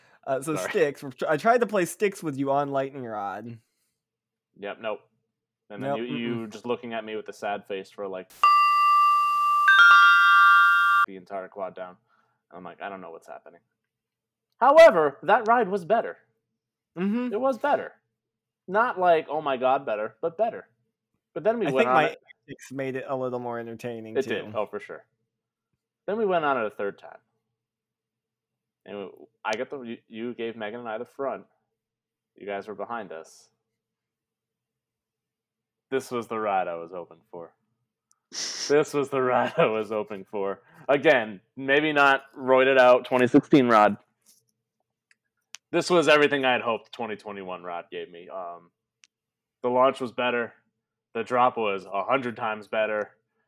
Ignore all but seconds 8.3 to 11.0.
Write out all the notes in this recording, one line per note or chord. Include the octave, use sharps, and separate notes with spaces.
D6
G6
F6
D6
F6